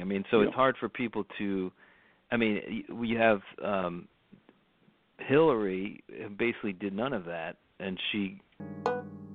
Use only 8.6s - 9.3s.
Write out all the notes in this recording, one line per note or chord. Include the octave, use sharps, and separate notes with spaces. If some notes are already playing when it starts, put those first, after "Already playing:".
Already playing: G2 D#3 G#3 C#4
B3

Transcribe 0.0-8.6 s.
I mean, so Yeah. it's hard for people to. I mean, y- we have um Hillary who basically did none of that, and she